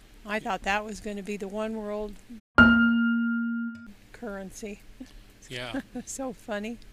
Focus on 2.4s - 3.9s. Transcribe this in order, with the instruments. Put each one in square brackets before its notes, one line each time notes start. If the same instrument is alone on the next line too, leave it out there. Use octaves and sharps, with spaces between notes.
[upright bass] A#3 [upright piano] F6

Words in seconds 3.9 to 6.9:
currency. Yeah. so funny.